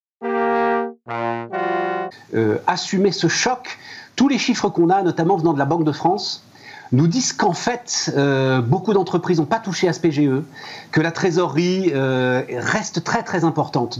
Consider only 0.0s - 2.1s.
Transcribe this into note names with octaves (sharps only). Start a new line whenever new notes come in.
A#3 G4
A#2
F3 G3 F4 F#4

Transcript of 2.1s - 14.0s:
assumer ce choc? Tous les chiffres qu'on a, notamment venant de la Banque de France, nous disent qu'en fait, euh, beaucoup d'entreprises n'ont pas touché à ce PGE, que la trésorerie euh, reste très très importante.